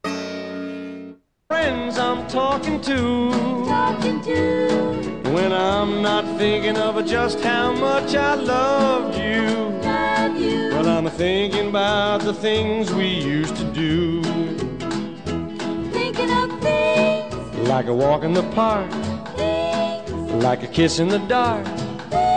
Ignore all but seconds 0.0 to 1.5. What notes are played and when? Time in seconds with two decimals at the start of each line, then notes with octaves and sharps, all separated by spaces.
0.04 F#2 A3 D#5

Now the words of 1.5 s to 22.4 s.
friends I'm talking to. talking to, When I'm not thinking of just how much I loved you. love you, Well, I'm thinking about the things we used to do. thinking of things, Like a walk in the park, things, like a kiss in the dark,